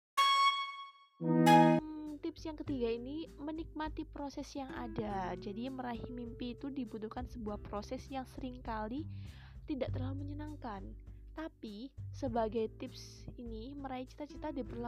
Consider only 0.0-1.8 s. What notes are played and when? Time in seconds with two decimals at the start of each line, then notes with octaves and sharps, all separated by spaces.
0.18 C#6
1.21 E3 B3 D#4
1.46 G#5